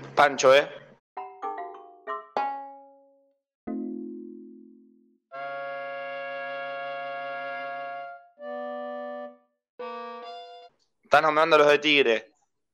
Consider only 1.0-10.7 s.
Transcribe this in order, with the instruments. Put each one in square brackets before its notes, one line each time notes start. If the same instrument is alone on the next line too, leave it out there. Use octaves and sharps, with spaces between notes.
[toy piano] G4 F#5 A#5 B5
D#4 G#4 A#4 G5 C#6 D6
F#4 G4 F5
C#6
G#4 E5 C6 D6 E6
[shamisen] C#4
[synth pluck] A3 C4 D#4 F4
[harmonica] C#5 F5
[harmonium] B3 D5
[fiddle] A#3 [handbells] B4
[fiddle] F5